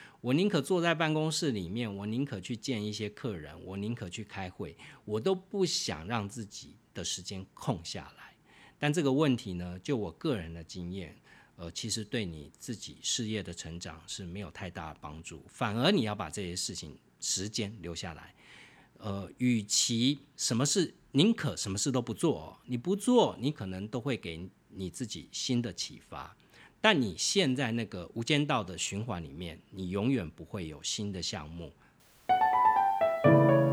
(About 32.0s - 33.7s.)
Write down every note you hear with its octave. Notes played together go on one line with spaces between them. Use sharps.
F#5
A5
B5
A5
G5
E5
C#3 E3 A3 C#4 E4 D5
C#5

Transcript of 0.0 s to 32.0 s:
我宁可坐在办公室里面，我宁可去见一些客人，我宁可去开会，我都不想让自己的时间空下来。但这个问题呢，就我个人的经验，呃，其实对你自己事业的成长是没有太大的帮助，反而你要把这些事情时间留下来。呃，与其什么事宁可什么事都不做，你不做，你可能都会给你自己新的启发。但你现在那个无间道的循环里面，你永远不会有新的项目